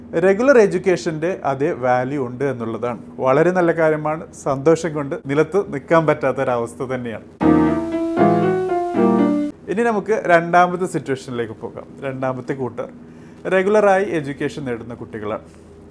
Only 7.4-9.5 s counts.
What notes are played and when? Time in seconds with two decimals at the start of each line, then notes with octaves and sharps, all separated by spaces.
7.41 E2 C#3 F3 A#3 D#4
7.67 E4
7.92 E4
8.17 A2 E3 G#3 F4
8.42 F#4
8.69 F4
8.94 A#2 G3 A#3 E4
9.19 D4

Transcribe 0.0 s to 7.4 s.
റെഗുലർ എഡ്യൂക്കേഷന്റെ അതേ വാല്യൂ ഉണ്ട് എന്നുള്ളതാണ്. വളരെ നല്ല കാര്യമാണ്. സന്തോഷം കൊണ്ട് നിലത്ത് നിൽക്കാൻ പറ്റാത്ത ഒരവസ്ഥ തന്നെയാണ്.